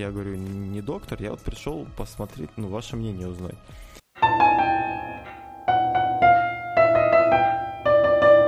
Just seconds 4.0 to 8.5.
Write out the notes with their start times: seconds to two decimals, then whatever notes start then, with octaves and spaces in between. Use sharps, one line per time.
4.22 A5
4.40 G#5
4.58 G5
5.68 F#5
5.95 F#5
6.22 F5
6.77 E5
6.95 D#5
7.12 E5
7.32 G5
7.86 D5
8.04 D5
8.22 D5